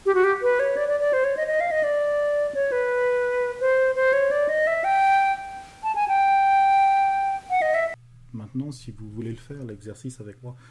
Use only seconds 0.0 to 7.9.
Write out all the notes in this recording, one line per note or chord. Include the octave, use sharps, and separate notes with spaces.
G4
F#4
G4
B4
C#5
D5
D5
D5
C5
C#5
D#5
D#5
F5
D#5
D5
C#5
B4
C5
C5
C#5
D5
D#5
E5
G5
A5
G#5
G5
F#5
D#5
E5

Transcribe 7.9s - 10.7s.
Maintenant, si vous voulez le faire, l'exercice avec moi,